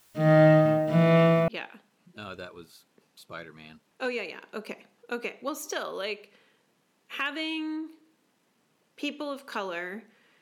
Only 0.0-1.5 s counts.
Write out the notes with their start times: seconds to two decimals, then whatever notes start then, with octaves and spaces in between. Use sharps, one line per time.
0.17 D#3
0.89 E3